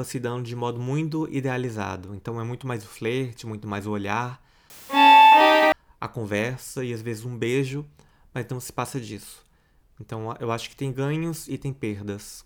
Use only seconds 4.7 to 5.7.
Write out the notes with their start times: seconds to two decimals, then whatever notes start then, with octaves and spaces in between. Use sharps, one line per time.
4.91 C#4 A5
5.34 D#4 G4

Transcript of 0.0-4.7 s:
se dando de modo muito idealizado. Então é muito mais o flerte, muito mais o olhar,